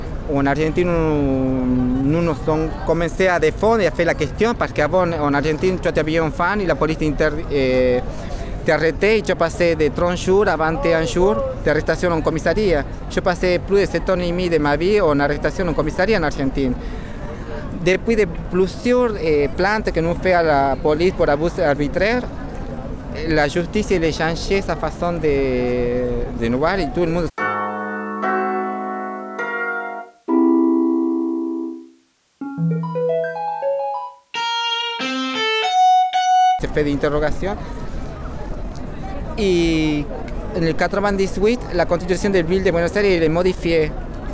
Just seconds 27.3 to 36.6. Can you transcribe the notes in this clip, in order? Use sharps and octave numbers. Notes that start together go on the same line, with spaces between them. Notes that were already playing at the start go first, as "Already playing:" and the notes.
G#2 F#4 A4 F#5
C4 F#4 E5
A#4 F5
C4 E4 G4 G#4 B5
C#4
E3
A#4
B5
B4
E5
G6
G#5
A5
C#5
G#5
B5
A#4
C4
A4
F#5
F#5